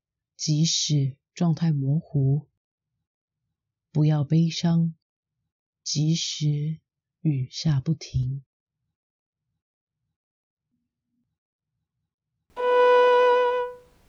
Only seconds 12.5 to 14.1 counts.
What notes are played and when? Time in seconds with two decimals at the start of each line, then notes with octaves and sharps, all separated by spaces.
12.62 B4